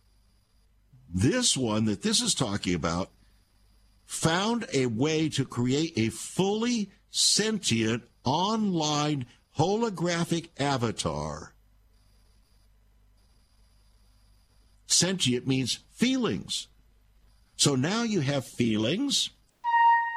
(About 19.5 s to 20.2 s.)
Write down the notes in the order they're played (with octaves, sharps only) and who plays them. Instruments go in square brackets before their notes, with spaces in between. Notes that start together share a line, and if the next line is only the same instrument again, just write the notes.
[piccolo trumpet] A#5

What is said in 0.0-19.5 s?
this one that this is talking about found a way to create a fully sentient online holographic avatar. Sentient means feelings. So now you have feelings,